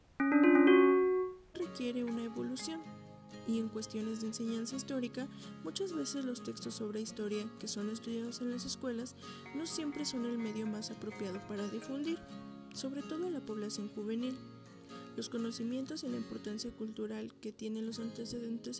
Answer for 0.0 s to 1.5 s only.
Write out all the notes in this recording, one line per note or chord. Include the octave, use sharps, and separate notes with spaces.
C#4
D4
F4
C#4
F#4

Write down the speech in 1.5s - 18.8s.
requiere una evolución y en cuestiones de enseñanza histórica, muchas veces los textos sobre historia que son estudiados en las escuelas no siempre son el medio más apropiado para difundir, sobre todo a la población juvenil. Los conocimientos y la importancia cultural que tienen los antecedentes